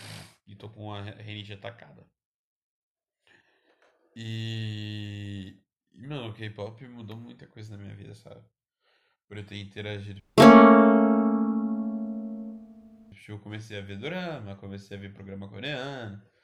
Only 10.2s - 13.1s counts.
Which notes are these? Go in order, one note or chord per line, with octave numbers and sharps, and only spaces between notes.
A3 A#3 C#4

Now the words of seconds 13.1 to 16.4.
Tipo, eu comecei a ver drama, comecei a ver programa coreano,